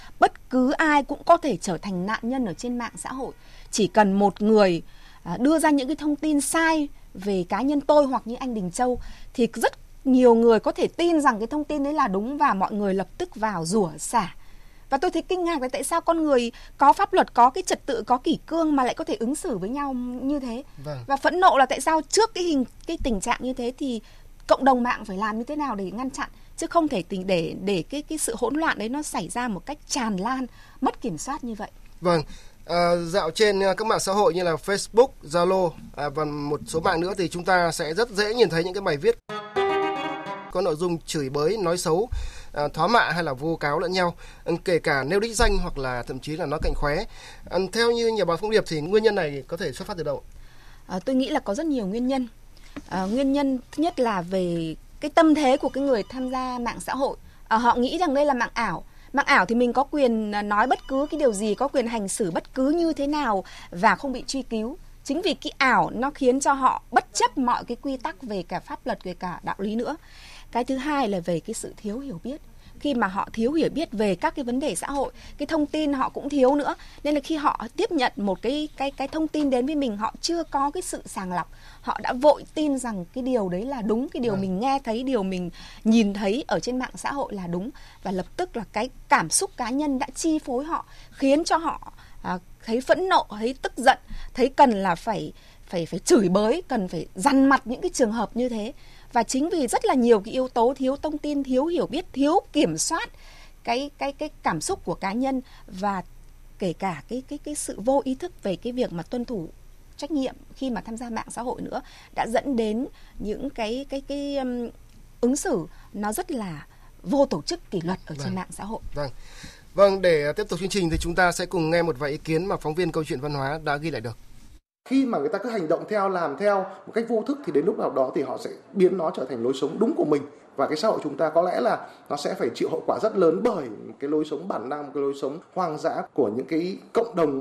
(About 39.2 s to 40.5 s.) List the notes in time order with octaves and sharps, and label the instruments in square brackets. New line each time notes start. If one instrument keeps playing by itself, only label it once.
[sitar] G#3
[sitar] B3 [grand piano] G4
[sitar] D#4
D#4
C#4
D#4
C#4
G3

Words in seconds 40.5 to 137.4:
có nội dung chửi bới, nói xấu, à, thóa mạ hay là vu cáo lẫn nhau, à, kể cả nêu đích danh hoặc là thậm chí là nói cạnh khóe. À, theo như nhà báo Phong Điệp thì nguyên nhân này có thể xuất phát từ đâu? À, tôi nghĩ là có rất nhiều nguyên nhân. À, nguyên nhân thứ nhất là về cái tâm thế của cái người tham gia mạng xã hội. À, họ nghĩ rằng đây là mạng ảo mạng ảo thì mình có quyền à, nói bất cứ cái điều gì, có quyền hành xử bất cứ như thế nào và không bị truy cứu. Chính vì cái ảo nó khiến cho họ bất chấp mọi cái quy tắc về cả pháp luật, về cả đạo lý nữa. Cái thứ hai là về cái sự thiếu hiểu biết khi mà họ thiếu hiểu biết về các cái vấn đề xã hội cái thông tin họ cũng thiếu nữa. Nên là khi họ tiếp nhận một cái cái cái thông tin đến với mình họ chưa có cái sự sàng lọc họ đã vội tin rằng cái điều đấy là đúng cái điều à. mình nghe thấy điều mình nhìn thấy ở trên mạng xã hội là đúng. Và lập tức là cái cảm xúc cá nhân đã chi phối họ khiến cho họ à, thấy phẫn nộ thấy tức giận thấy cần là phải phải phải chửi bới cần phải dằn mặt những cái trường hợp như thế và chính vì rất là nhiều cái yếu tố thiếu thông tin thiếu hiểu biết thiếu kiểm soát cái cái cái cảm xúc của cá nhân và kể cả cái cái cái sự vô ý thức về cái việc mà tuân thủ trách nhiệm khi mà tham gia mạng xã hội nữa đã dẫn đến những cái cái cái um, ứng xử nó rất là vô tổ chức kỷ luật ở vâng. trên mạng xã hội. Vâng. Vâng, để tiếp tục chương trình thì chúng ta sẽ cùng nghe một vài ý kiến mà phóng viên câu chuyện văn hóa đã ghi lại được khi mà người ta cứ hành động theo, làm theo một cách vô thức thì đến lúc nào đó thì họ sẽ biến nó trở thành lối sống đúng của mình. Và cái xã hội chúng ta có lẽ là nó sẽ phải chịu hậu quả rất lớn bởi cái lối sống bản năng cái lối sống hoang dã của những cái cộng đồng